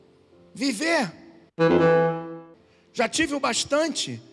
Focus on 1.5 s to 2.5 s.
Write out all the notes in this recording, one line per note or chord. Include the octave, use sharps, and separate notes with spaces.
E3
F2
E3